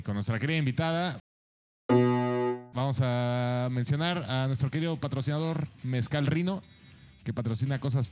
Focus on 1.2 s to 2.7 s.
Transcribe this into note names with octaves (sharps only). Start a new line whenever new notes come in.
B2